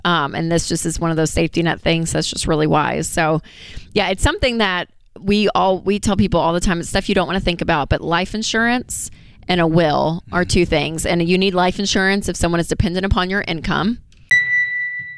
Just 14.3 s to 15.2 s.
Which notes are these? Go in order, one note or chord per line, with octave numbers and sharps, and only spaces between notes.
B6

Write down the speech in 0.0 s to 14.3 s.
Um, and this just is one of those safety net things that's just really wise. So, yeah, it's something that we all we tell people all the time. It's stuff you don't want to think about, but life insurance and a will are Mm-hmm. two things. And you need life insurance if someone is dependent upon your income